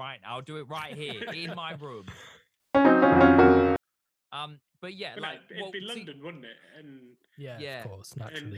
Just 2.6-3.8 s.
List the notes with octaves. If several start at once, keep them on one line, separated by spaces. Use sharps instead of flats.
C#4
F#3 C4 D#4
C#4 F4
F2 F#4
C#4 F4
F2 F#4 A#4